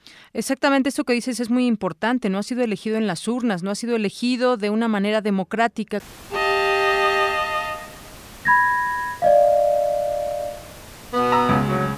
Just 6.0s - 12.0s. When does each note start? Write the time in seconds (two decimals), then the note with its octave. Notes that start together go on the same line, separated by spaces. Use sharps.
6.32 G4 D#5 F5 A5
8.45 B5 G#6 A#6
9.22 D5 D#5 F5
11.14 B2 B3
11.32 A#5 E6
11.49 C#2 C#3
11.66 D2 F#3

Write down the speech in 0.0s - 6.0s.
Exactamente, esto que dices es muy importante. No ha sido elegido en las urnas, no ha sido elegido de una manera democrática